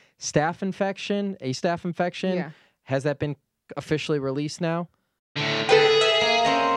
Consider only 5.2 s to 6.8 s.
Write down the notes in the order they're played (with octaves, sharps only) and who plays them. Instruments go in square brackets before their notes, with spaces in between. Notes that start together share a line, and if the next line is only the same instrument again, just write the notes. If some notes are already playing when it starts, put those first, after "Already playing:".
[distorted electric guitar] A2 D3
[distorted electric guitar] G#4 [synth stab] A4 B4 G5
[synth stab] E5
[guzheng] A#3
C4 C#4 D#5